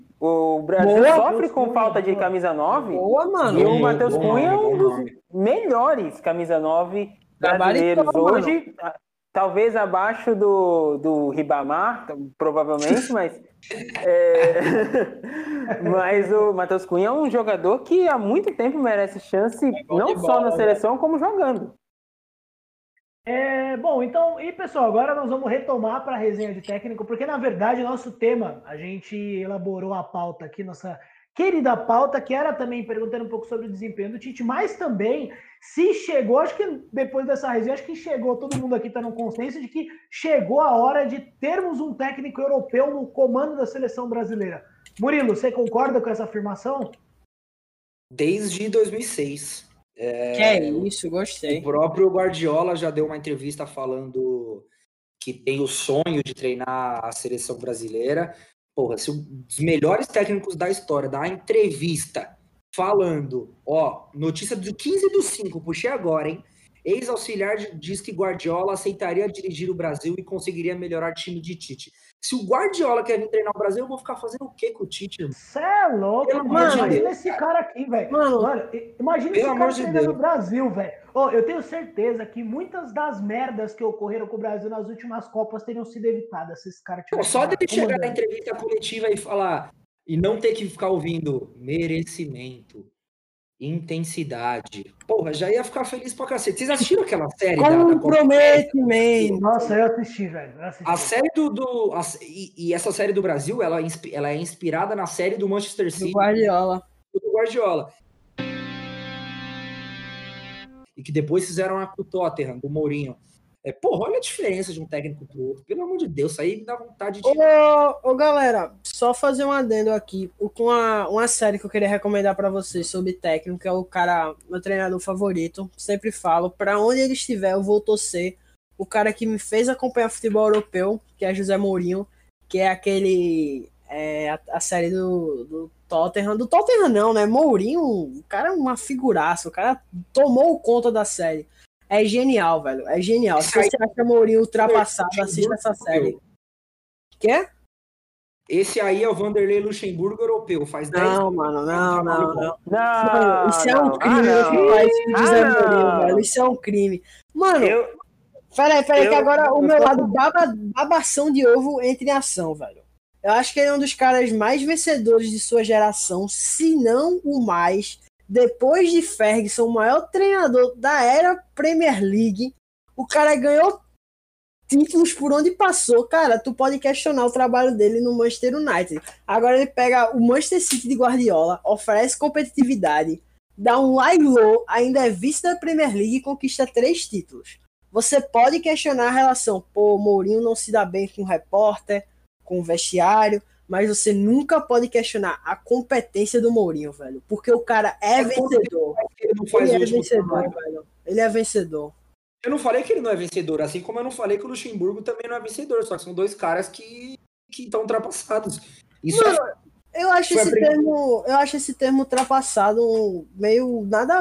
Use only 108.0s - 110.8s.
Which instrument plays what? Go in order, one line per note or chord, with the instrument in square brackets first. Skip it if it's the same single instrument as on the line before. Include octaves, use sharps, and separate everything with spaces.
[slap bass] B2 F#3 D4 [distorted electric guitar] G3 [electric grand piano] C4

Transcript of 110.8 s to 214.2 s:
E que depois fizeram a com o Tottenham, do Mourinho. É, porra, olha a diferença de um técnico pro outro. Pelo amor de Deus, isso aí me dá vontade de. Ô, ô, galera, só fazer um adendo aqui. Uma, uma série que eu queria recomendar pra vocês sobre técnico, é o cara, meu treinador favorito. Sempre falo, pra onde ele estiver, eu vou torcer. O cara que me fez acompanhar futebol europeu, que é José Mourinho, que é aquele. é, a, a série do, do Tottenham. Do Tottenham, não, né? Mourinho, o cara é uma figuraça. O cara tomou conta da série. É genial, velho. É genial. Se você acha Mourinho ultrapassado, assista essa série. Quê? Esse aí é o Vanderlei Luxemburgo europeu, faz 10 Não, mano, não, não, não. Não, Mano, isso é um não. crime Ah, José Ah, Mourinho, velho. Isso é um crime. Mano, Eu, peraí, peraí, que eu- agora o eu meu tô- lado baba, babação de ovo entra em ação, velho. Eu acho que ele é um dos caras mais vencedores de sua geração, se não o mais. Depois de Ferguson, o maior treinador da era Premier League. O cara ganhou títulos por onde passou. Cara, tu pode questionar o trabalho dele no Manchester United. Agora ele pega o Manchester City de Guardiola, oferece competitividade, dá um lie low, ainda é vice da Premier League e conquista três títulos. Você pode questionar a relação, pô, Mourinho não se dá bem com o repórter, com o vestiário, mas você nunca pode questionar a competência do Mourinho, velho. Porque o cara é É vencedor. Ele não faz Ele é vencedor, trabalho. velho. Ele é vencedor. Eu não falei que ele não é vencedor, assim como eu não falei que o Luxemburgo também não é vencedor, só que são dois caras que que estão ultrapassados. Isso Mano, é Eu acho Foi a esse termo, eu acho esse termo ultrapassado meio nada a